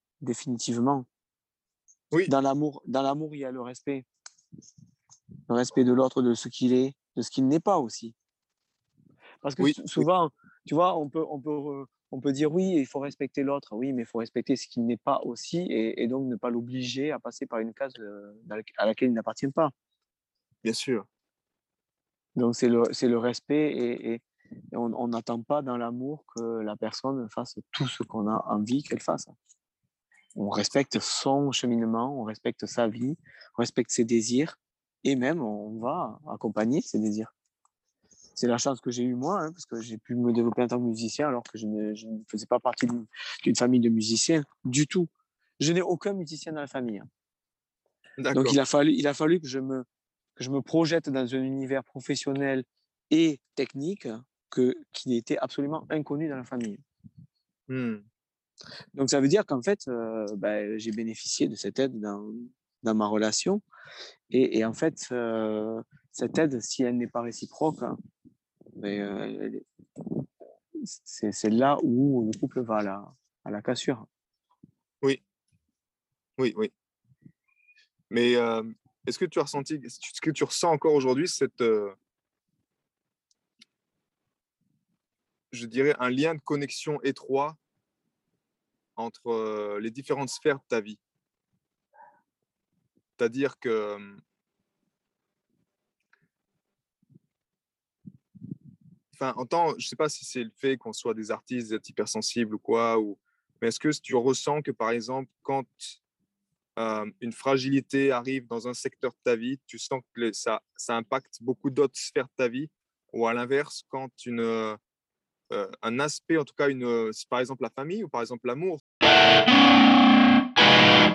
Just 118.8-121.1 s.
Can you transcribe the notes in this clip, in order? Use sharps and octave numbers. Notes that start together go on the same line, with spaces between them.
E4 A4 A#4 D#5 E5 F#5
B3 C#4
F3 G#3 D#4 F#4 B4 G#5